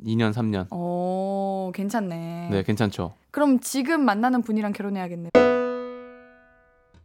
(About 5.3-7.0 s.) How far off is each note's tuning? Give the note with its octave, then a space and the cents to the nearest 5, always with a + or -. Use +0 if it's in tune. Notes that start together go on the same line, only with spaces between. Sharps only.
B3 +0 E5 +0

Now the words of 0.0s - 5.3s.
2년, 3년. 오, 괜찮네. 네, 괜찮죠. 그럼 지금 만나는 분이랑 결혼해야겠네.